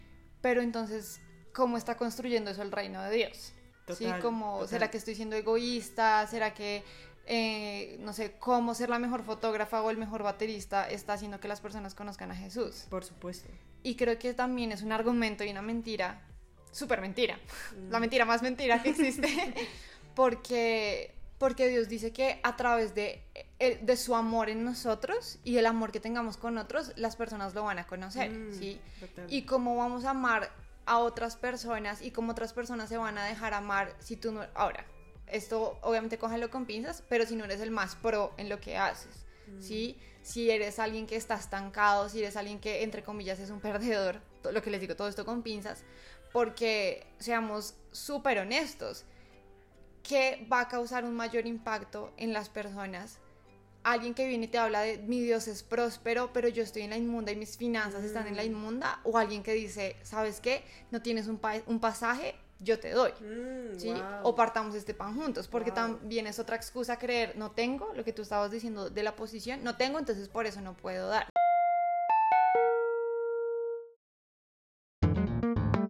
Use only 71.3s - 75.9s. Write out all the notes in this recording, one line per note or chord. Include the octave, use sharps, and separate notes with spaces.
F5
A5
F#5
A#4
F2 G#2 D3 E3
E2 F#3 G#3
D1 A1 A#2
A#3
A1 D2 G#2
G3 A3